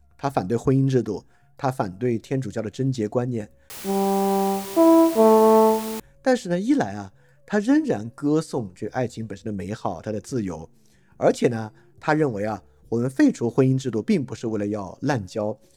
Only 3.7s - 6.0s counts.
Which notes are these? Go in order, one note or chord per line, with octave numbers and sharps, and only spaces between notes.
G3
E4
A3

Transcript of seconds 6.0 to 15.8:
但是呢，一来啊，他仍然歌颂这爱情本身的美好，它的自由，而且呢，他认为啊。我们废除婚姻制度，并不是为了要滥交，